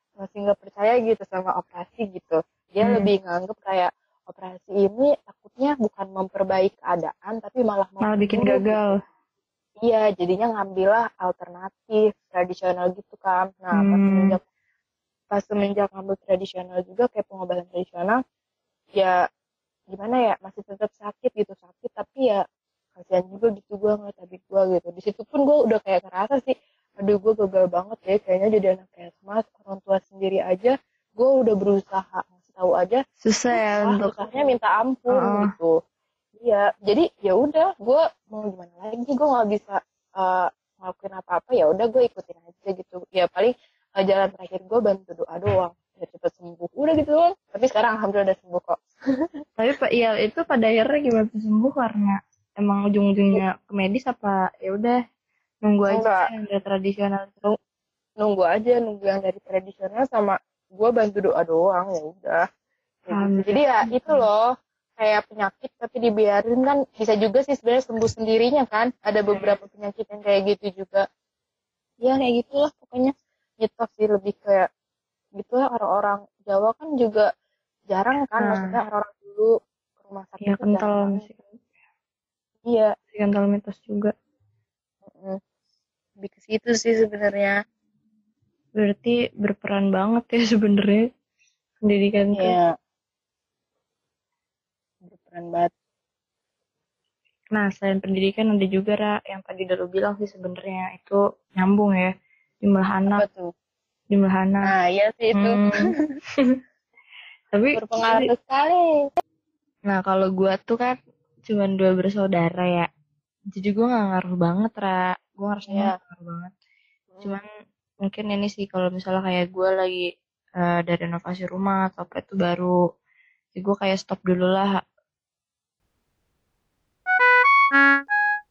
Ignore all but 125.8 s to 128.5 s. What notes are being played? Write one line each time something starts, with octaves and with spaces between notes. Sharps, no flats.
F#5
B4
C#6
C#4
G#5